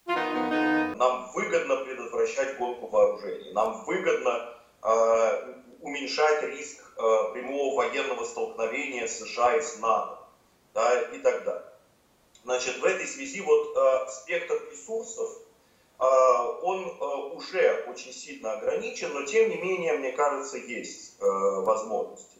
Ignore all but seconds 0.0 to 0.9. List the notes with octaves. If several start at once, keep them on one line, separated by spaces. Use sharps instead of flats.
F4
D#3 B3 D#4
F2 B3 D#4
F2 B3 D#4
D#3